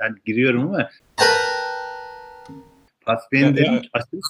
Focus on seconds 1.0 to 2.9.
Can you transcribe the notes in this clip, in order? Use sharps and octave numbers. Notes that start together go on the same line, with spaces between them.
A#4 B4 G5 A5 A#5